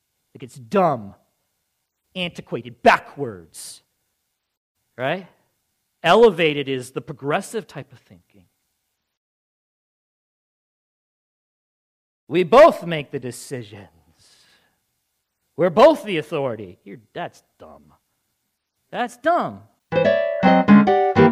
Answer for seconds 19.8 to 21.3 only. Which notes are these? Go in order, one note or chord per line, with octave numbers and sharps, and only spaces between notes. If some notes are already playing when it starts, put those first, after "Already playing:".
E3 C5
C#5 D5 E5
F#3 C4 C5 D#5
D3 G#3 C#4
G4 D5 F#5
D#3 E3 A#3 G4